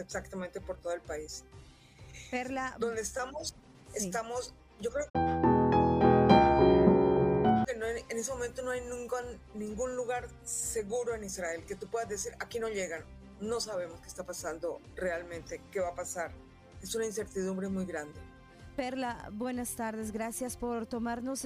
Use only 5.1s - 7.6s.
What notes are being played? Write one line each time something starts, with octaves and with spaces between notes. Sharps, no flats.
E2 G5
B2 G#3 A5
E2 G#5
B2 G#3 G5
C#2 G5
C#3 F#3
C#2
C#3 F#3
A2 F#5